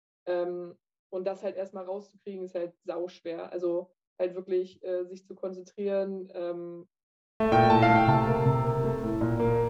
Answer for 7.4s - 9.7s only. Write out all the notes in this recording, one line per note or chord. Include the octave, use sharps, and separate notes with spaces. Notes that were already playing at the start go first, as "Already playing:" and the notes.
Already playing: A3
A#2 G5
A2 A5
F5
A3
G5
C3 A5
A#3
C3
A#3
A3
A2
A#2
A#3